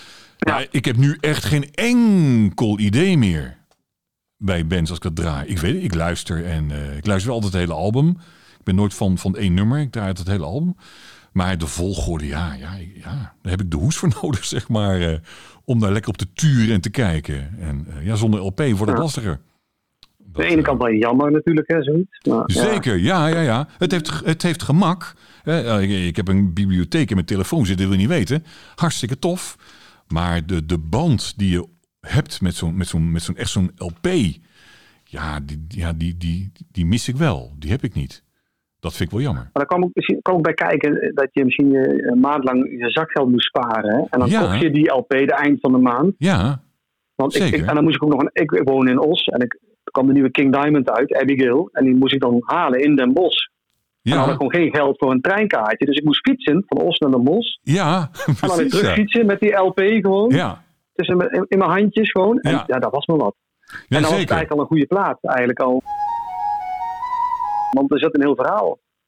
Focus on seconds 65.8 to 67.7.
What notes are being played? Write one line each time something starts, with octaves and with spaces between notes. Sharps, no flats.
G#5
G#5
A#5
F#5
G#5
F#5
A#5
B5
A#5
B5
A#5
G#5